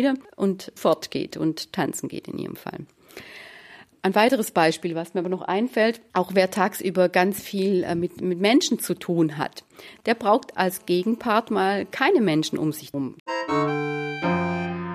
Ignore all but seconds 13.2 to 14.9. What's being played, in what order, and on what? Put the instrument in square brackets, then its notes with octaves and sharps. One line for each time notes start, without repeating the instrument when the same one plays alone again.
[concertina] E4 C5 A#5
[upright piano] D3 [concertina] D#4 C#6 E6
[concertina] G5
[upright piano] F#2 F3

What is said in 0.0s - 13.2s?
wieder und fortgeht und tanzen geht in ihrem Fall. Ein weiteres Beispiel, was mir aber noch einfällt, auch wer tagsüber ganz viel äh, mit, mit Menschen zu tun hat, der braucht als Gegenpart mal keine Menschen um sich herum